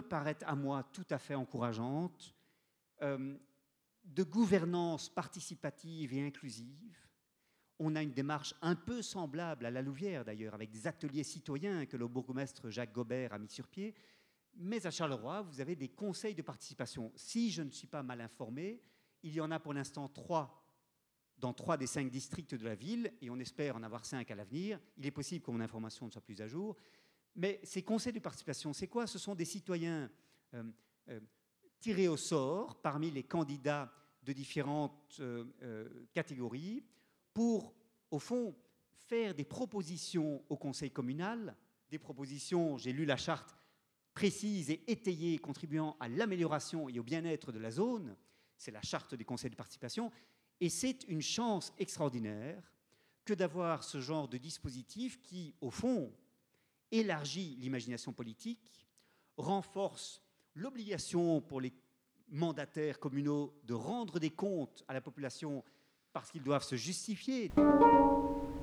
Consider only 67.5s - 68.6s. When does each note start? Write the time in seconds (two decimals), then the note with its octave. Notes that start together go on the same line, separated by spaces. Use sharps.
67.57 D4
67.69 C#4
67.81 A#4
67.93 C#4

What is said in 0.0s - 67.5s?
paraît à moi tout à fait encourageante, euh, de gouvernance participative et inclusive. On a une démarche un peu semblable à la Louvière d'ailleurs, avec des ateliers citoyens que le bourgmestre Jacques Gobert a mis sur pied. Mais à Charleroi, vous avez des conseils de participation. Si je ne suis pas mal informé, il y en a pour l'instant trois dans trois des cinq districts de la ville, et on espère en avoir cinq à l'avenir. Il est possible que mon information ne soit plus à jour. Mais ces conseils de participation, c'est quoi? Ce sont des citoyens euh, euh, tirés au sort parmi les candidats de différentes euh, catégories pour, au fond, faire des propositions au conseil communal, des propositions, j'ai lu la charte, précises et étayées, contribuant à l'amélioration et au bien-être de la zone. C'est la charte des conseils de participation. Et c'est une chance extraordinaire que d'avoir ce genre de dispositif qui, au fond, élargit l'imagination politique, renforce l'obligation pour les mandataires communaux de rendre des comptes à la population parce qu'ils doivent se justifier